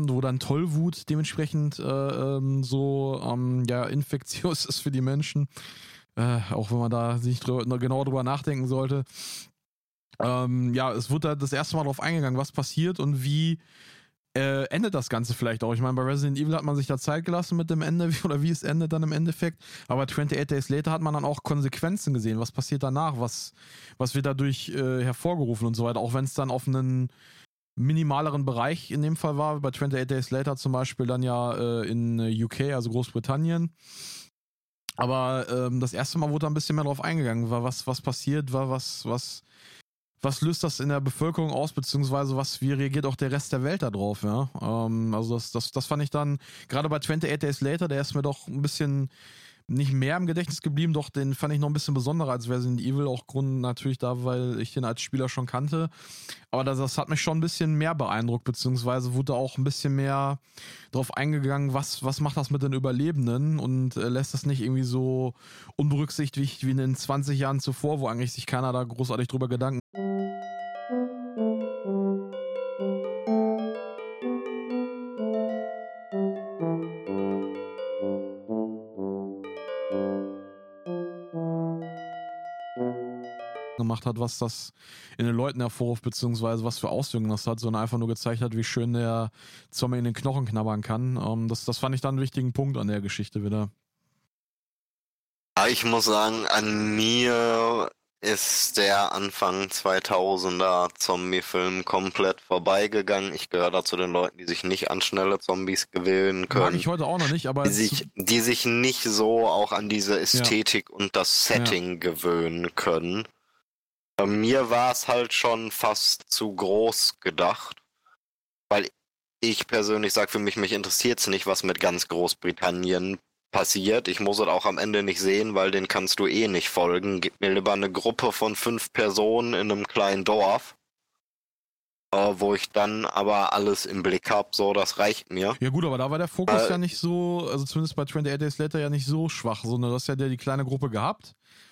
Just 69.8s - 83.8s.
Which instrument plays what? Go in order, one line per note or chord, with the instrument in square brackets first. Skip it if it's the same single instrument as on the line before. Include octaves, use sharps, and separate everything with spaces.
[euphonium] G3 [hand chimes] F5
[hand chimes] F5
F5
F5
D5
[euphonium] B3
[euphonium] A3 [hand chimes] C5
[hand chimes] B4
[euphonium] G3
[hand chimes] C5
B4
[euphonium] G3 [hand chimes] C5
[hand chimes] A4
[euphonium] A3 [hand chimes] G5
[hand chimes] D5
B4
A4
[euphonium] B3 [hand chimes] G4
[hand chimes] A4
[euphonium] B3 [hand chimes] B4
[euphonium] A3 [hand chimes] C5
[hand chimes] E5
F5
[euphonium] G3 [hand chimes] E5
[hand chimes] G4
[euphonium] E3 [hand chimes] A4
[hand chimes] A4
[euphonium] G2 [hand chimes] B4
[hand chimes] A4
A4
A4
B4
C5
[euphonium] G2
A2
G2
[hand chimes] A4
D5
C5
[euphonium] G2 [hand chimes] D5
[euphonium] F3 [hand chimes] D5
[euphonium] E3
[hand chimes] F5
F5
F5
F5
F5
F5
[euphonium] B2
[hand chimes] F5
D5
A4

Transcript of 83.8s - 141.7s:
gemacht hat, was das in den Leuten hervorruft, beziehungsweise was für Auswirkungen das hat, sondern einfach nur gezeigt hat, wie schön der Zombie in den Knochen knabbern kann. Ähm, das, das fand ich dann einen wichtigen Punkt an der Geschichte wieder. Ich muss sagen, an mir ist der Anfang 2000er Zombie-Film komplett vorbeigegangen. Ich gehöre da zu den Leuten, die sich nicht an schnelle Zombies gewöhnen können. Mag ich heute auch noch nicht, aber... Die sich, die sich nicht so auch an diese Ästhetik ja. und das Setting ja. gewöhnen können. Bei mir war es halt schon fast zu groß gedacht. Weil ich persönlich sage für mich, mich interessiert es nicht, was mit ganz Großbritannien passiert. Ich muss es auch am Ende nicht sehen, weil den kannst du eh nicht folgen. Gib mir lieber eine Gruppe von fünf Personen in einem kleinen Dorf, äh, wo ich dann aber alles im Blick habe. So, das reicht mir. Ja gut, aber da war der Fokus äh, ja nicht so, also zumindest bei 28 Days Later ja nicht so schwach, sondern du hast ja die kleine Gruppe gehabt.